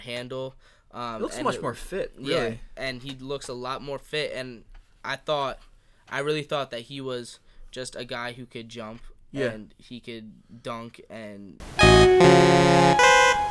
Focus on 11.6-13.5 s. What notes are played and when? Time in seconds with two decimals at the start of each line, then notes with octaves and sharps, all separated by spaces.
11.79 A1 F#4 D#5 G#5
12.20 C#3 F3
12.63 G#5
12.99 B4 C5